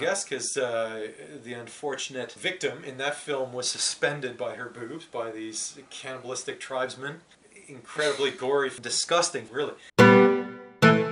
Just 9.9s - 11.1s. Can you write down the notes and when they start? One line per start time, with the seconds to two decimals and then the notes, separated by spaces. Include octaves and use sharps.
9.99 G3 B3
10.82 E3 A3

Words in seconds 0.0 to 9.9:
guess, because uh, the unfortunate victim in that film was suspended by her boobs by these cannibalistic tribesmen. Incredibly gory, disgusting, really.